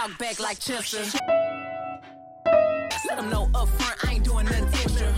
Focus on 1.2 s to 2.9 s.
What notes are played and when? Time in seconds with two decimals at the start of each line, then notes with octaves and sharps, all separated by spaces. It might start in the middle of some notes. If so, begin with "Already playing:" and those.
Already playing: F#5
1.28 E5
2.46 E5
2.53 D#5